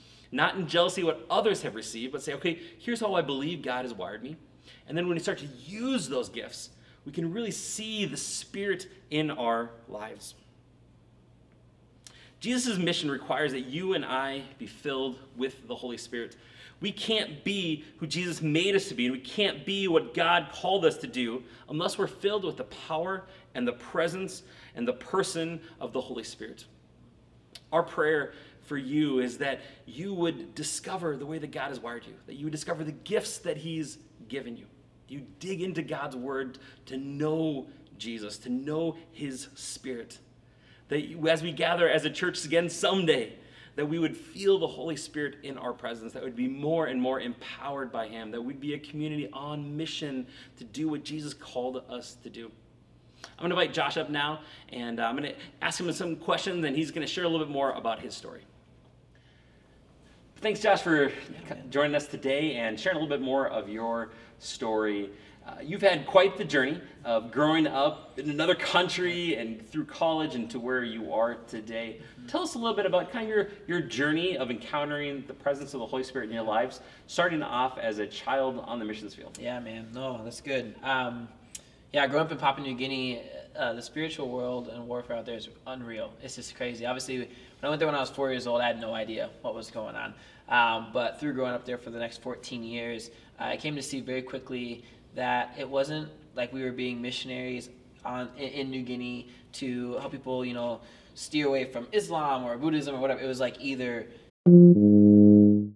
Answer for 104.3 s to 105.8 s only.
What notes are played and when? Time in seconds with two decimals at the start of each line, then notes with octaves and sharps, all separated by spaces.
104.46 F3
104.75 G#2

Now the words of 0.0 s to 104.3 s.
not in jealousy what others have received, but say, okay, here's how I believe God has wired me. And then when we start to use those gifts, we can really see the Spirit in our lives. Jesus' mission requires that you and I be filled with the Holy Spirit. We can't be who Jesus made us to be, and we can't be what God called us to do unless we're filled with the power and the presence and the person of the Holy Spirit. Our prayer for you is that you would discover the way that God has wired you, that you would discover the gifts that He's given you. You dig into God's word to know Jesus, to know his spirit. That as we gather as a church again someday, that we would feel the Holy Spirit in our presence, that would be more and more empowered by him, that we'd be a community on mission to do what Jesus called us to do. I'm going to invite Josh up now, and uh, I'm going to ask him some questions, and he's going to share a little bit more about his story. Thanks, Josh, for joining us today and sharing a little bit more of your story. Uh, you've had quite the journey of growing up in another country and through college and to where you are today. Tell us a little bit about kind of your, your journey of encountering the presence of the Holy Spirit in your lives, starting off as a child on the missions field. Yeah, man. No, that's good. Um, yeah, growing up in Papua New Guinea, uh, the spiritual world and warfare out there is unreal. It's just crazy. Obviously, when I went there when I was four years old, I had no idea what was going on. Um, but through growing up there for the next 14 years, I came to see very quickly that it wasn't like we were being missionaries on in, New Guinea to help people, you know, steer away from Islam or Buddhism or whatever. It was like either